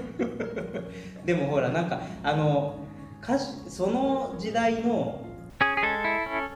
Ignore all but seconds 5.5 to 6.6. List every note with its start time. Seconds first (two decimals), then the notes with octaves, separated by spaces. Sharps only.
5.61 C#4 G#4
5.77 G#4
5.83 G#3 A4
6.04 E4
6.26 C#4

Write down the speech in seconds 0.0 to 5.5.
でもほらなんかあの歌詞その時代の